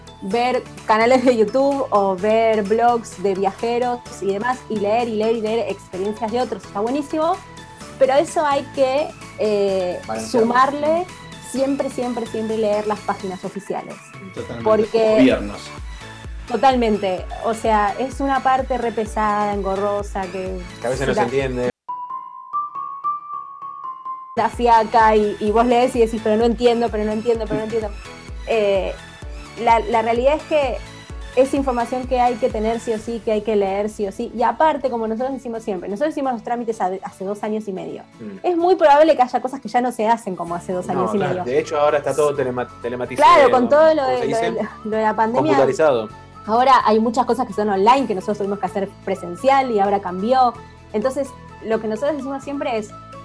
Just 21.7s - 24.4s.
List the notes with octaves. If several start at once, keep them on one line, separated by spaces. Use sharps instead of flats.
B5
C6
D6
C#6
D6
C#6
C#6
C6
C6